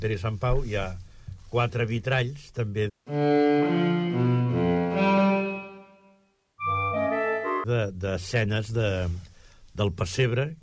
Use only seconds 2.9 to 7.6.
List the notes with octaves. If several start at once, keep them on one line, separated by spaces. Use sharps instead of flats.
D3
F3
B2
F2
G3
G2 D#3 D6
A3 C#4 D#5
A4 E5
D4 F#4 G#4 A#4 C6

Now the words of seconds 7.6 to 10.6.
de- d'escenes de, del pessebre,